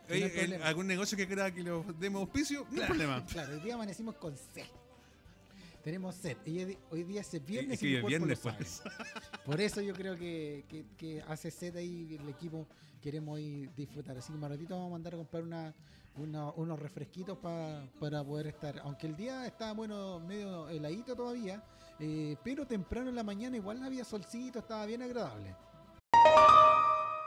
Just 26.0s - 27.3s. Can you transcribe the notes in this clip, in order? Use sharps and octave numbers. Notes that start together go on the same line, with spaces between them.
A#5
D#5
D6
D#6